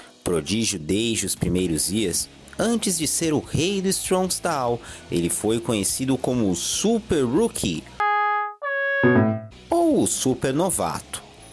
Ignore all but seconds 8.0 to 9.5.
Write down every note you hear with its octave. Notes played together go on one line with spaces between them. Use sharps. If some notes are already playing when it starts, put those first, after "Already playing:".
Already playing: G#4
C#5
B2
A2